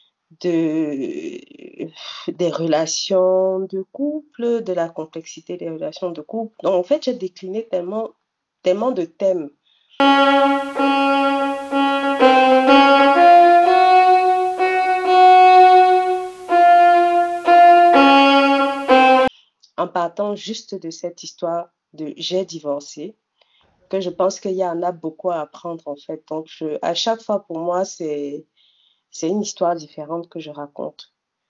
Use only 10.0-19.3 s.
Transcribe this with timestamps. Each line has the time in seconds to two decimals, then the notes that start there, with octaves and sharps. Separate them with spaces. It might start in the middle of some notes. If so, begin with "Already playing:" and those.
Already playing: C#4
10.77 C#4
11.72 C#4
12.20 C4
12.68 C#4
13.16 F4
13.64 F#4
14.59 F#4
15.06 F#4
16.50 F4
17.46 F4
17.93 C#4
18.89 C4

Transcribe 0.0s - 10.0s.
de, des relations de couple, de la complexité des relations de couple. Donc, en fait, j'ai décliné tellement, tellement de thèmes